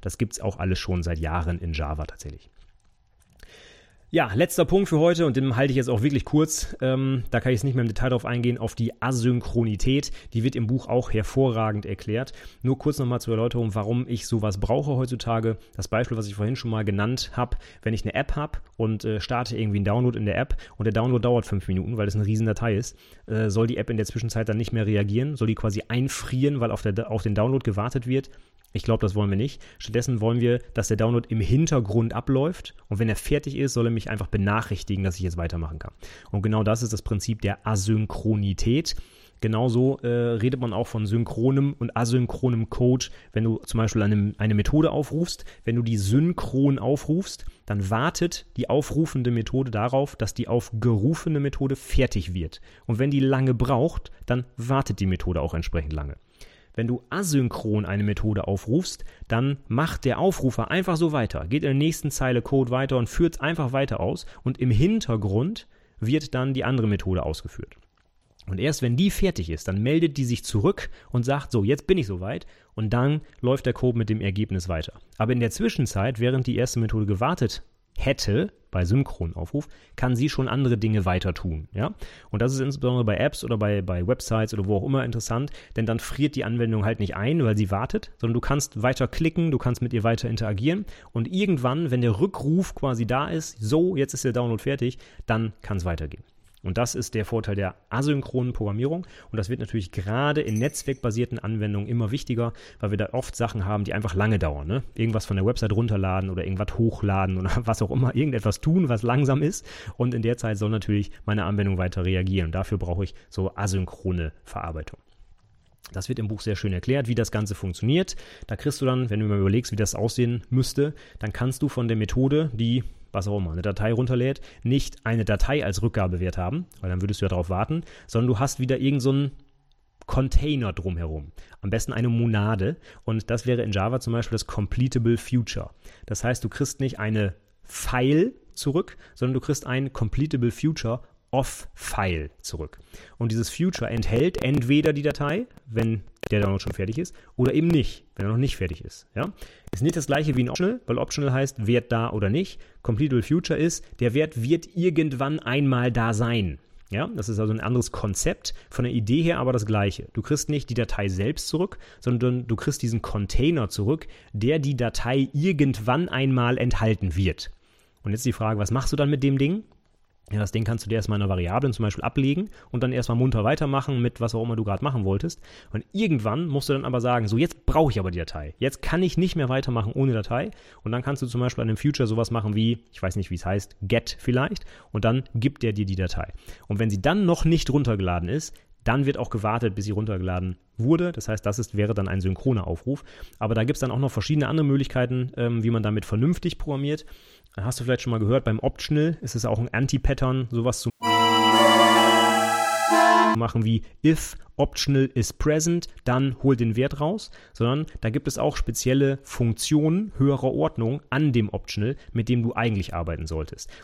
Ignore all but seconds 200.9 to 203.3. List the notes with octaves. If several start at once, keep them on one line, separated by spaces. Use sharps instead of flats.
A2 A#3 B5 E6 D7
F4 C#5 D5
E5 G5 G#5
A3 E4 F4